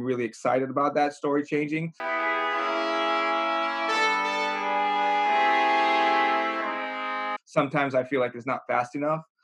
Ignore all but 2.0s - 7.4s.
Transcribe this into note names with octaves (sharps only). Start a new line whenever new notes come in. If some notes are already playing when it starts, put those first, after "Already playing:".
Already playing: B3 E4 G4
G#4
A#3 C#4 E4
G3 B3 D4 A4
A4
G#4
A3 C4 E4 G4
G#3 C4 D#4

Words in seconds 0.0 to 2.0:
really excited about that story changing.